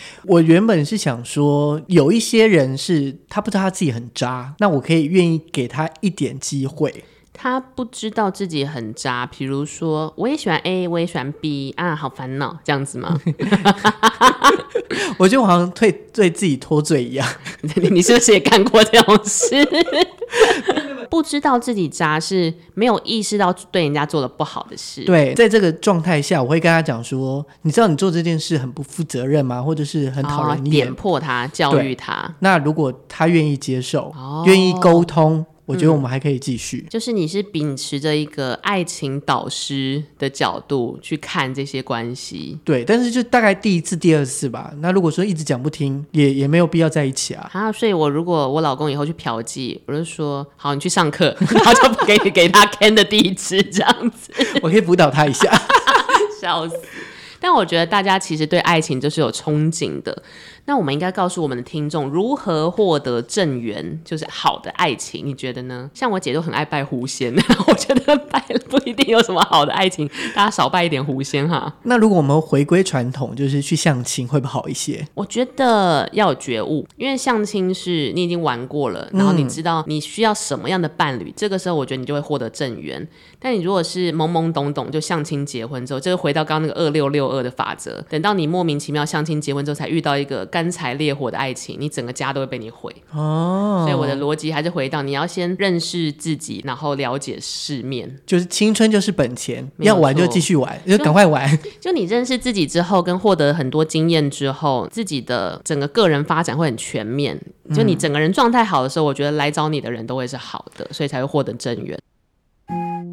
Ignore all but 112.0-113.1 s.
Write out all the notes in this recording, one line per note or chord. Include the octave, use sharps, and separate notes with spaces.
F3 G#5